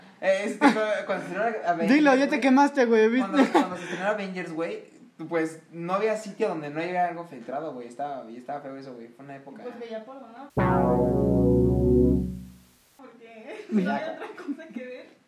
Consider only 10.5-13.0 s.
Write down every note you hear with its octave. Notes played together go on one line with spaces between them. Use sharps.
C#2 B2 F#3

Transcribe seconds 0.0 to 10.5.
Eh, Este, cuando se estrenaba Avengers. Dilo, ya te quemaste, güey, Cuando, ¿viste? cuando se estrenaba Avengers, güey, pues no había sitio donde no hubiera algo filtrado, güey. Estaba, y estaba feo eso, güey. Fue una época. Pues veía porno, ¿no?